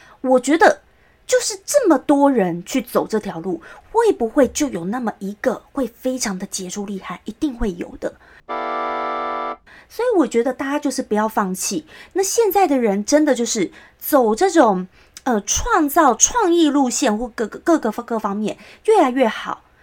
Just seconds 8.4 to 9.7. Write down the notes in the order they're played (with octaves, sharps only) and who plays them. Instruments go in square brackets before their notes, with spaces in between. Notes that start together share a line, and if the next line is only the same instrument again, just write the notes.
[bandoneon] B3 E4 G4 A4 D5 F5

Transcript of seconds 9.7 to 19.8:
所以我觉得大家就是不要放弃。那现在的人真的就是走这种呃创造创意路线，或各个各个各方面越来越好。